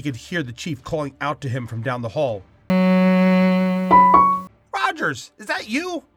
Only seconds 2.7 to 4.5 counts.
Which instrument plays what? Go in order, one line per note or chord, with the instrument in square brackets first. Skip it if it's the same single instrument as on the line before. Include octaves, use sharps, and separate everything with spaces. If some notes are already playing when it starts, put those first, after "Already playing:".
Already playing: [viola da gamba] F#3
[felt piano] B5
C#6